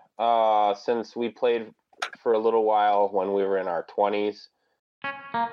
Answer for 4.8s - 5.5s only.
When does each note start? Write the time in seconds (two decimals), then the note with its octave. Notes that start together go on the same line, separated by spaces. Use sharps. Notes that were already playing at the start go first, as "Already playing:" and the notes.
5.04 C#4
5.34 A#3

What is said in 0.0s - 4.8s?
uh, since we played for a little while when we were in our twenties.